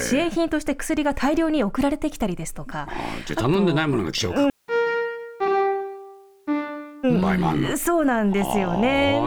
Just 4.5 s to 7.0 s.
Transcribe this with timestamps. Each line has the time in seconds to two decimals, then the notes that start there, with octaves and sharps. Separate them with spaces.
4.69 A#4
5.41 G4
6.48 D4